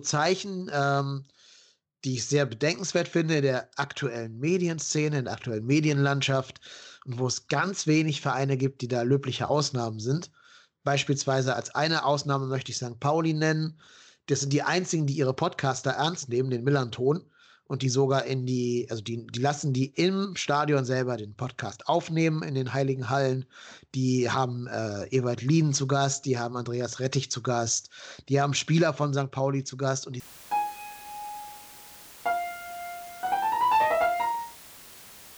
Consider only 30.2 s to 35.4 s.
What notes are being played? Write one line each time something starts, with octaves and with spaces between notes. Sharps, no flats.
G#5
F5
F#5
G5
A5
A#5
B5
A5
D#5
E5
F5
A#5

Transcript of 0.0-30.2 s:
Zeichen, ähm, die ich sehr bedenkenswert finde in der aktuellen Medienszene, in der aktuellen Medienlandschaft und wo es ganz wenig Vereine gibt, die da löbliche Ausnahmen sind. Beispielsweise als eine Ausnahme möchte ich St. Pauli nennen. Das sind die einzigen, die ihre Podcaster ernst nehmen, den Millanton. Und die sogar in die, also die, die lassen die im Stadion selber den Podcast aufnehmen in den Heiligen Hallen. Die haben äh, Ewald Lien zu Gast, die haben Andreas Rettich zu Gast, die haben Spieler von St. Pauli zu Gast und die